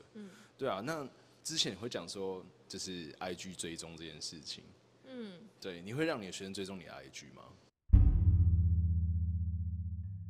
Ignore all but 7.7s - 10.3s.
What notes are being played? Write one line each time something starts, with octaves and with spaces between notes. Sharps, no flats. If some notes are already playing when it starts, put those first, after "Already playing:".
E2 G2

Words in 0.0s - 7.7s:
嗯，对啊。那 之前你会讲说，就是 IG 追踪这件事情。嗯，对，你会让你的学生追踪你的 IG 吗？